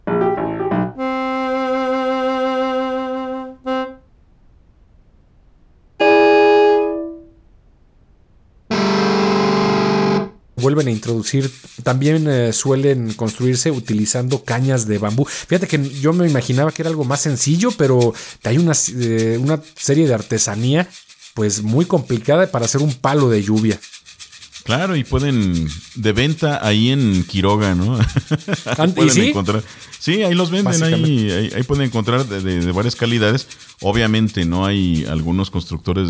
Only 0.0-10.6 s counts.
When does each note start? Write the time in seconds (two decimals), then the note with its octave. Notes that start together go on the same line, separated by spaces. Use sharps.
0.07 A#1
0.21 G4
0.37 A1
0.59 G4
0.71 B1
0.96 C4
3.66 C4
6.00 E4 G#4 D5
8.71 G3 A3